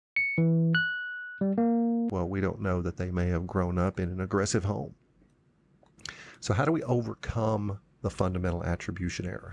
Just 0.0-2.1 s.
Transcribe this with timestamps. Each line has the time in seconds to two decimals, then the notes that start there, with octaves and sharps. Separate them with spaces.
0.16 C#7
0.38 E3
0.75 F#6
1.41 G3
1.58 A#3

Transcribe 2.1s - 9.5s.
Well, we don't know that they may have grown up in an aggressive home. So, how do we overcome the fundamental attribution error?